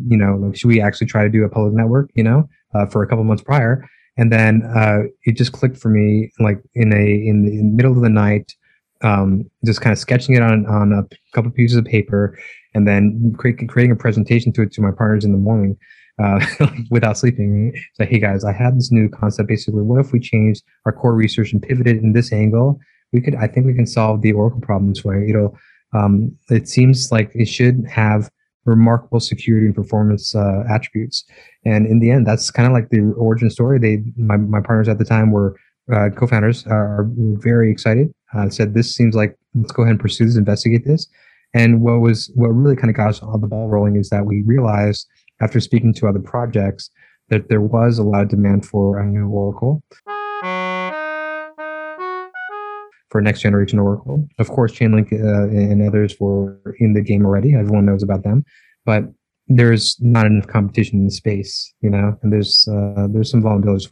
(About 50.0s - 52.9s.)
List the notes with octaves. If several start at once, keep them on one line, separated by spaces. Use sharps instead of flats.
G#4
F#3
D#4
D#4
F#4
F#5
G#4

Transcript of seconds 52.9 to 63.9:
for next generation Oracle. Of course, Chainlink uh, and others were in the game already. Everyone knows about them, but there's not enough competition in the space, you know, and there's uh, there's some vulnerabilities